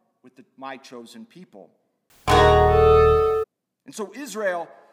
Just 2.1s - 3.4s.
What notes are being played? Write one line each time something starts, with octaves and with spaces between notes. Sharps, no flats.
D#1 D3 D#3 F#4 G#4 A#5
A4 D#6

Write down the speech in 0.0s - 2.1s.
with the, my chosen people.